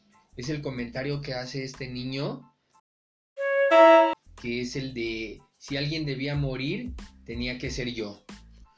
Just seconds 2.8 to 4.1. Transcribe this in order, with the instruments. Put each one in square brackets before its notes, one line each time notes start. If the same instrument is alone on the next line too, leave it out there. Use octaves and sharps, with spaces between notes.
[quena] C#5
[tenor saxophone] E4 [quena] A#5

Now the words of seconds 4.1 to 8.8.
que es el de si alguien debía morir, tenía que ser yo.